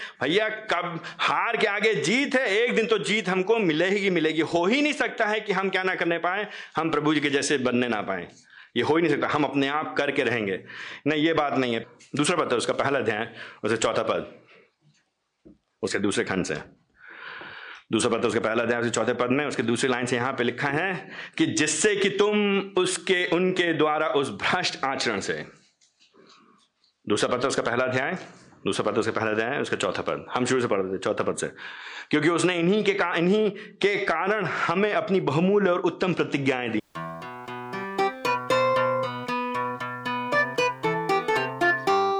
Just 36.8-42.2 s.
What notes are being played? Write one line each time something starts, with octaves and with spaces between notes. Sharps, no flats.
E2
B2
B2
G3
C4 G4
B2 B4
B2 C5
B2
B3
B3
B2
B2
B3
C3 D5
C3 B4
E3 A4
B3 G4
A4
C3 G4
C3 F4
G2 G4